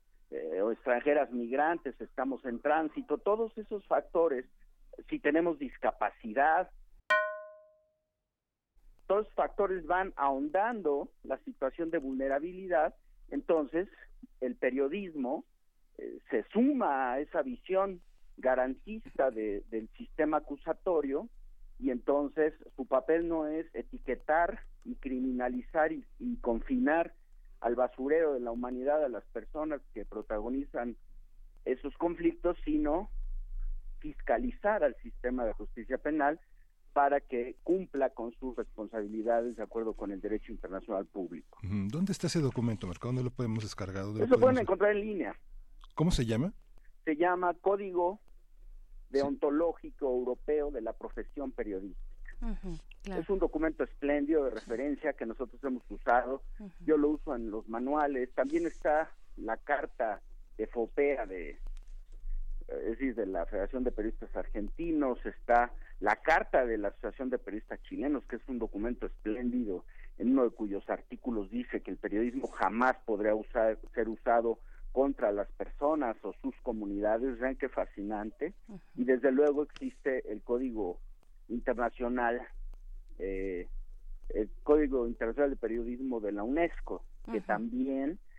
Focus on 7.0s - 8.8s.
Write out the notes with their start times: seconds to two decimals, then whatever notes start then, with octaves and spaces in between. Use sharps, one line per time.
7.10 D#5 C6 F#6 A#6 D7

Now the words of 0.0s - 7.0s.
eh, o extranjeras migrantes, estamos en tránsito, todos esos factores, si tenemos discapacidad,